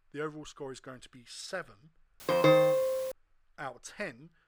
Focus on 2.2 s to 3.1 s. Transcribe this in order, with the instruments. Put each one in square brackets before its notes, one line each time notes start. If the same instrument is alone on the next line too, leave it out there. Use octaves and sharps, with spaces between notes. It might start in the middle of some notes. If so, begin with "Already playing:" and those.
[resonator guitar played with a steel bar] F2 C5
D#3 C5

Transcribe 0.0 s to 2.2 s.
the overall score is going to be 7